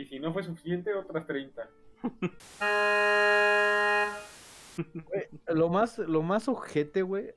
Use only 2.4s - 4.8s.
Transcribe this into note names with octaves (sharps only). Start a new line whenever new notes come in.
G#3 D#5 G#5 F6